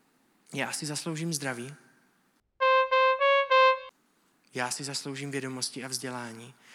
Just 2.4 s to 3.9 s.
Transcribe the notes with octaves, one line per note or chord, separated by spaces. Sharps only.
C5
C5
C#5
C5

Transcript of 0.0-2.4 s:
Já si zasloužím zdraví,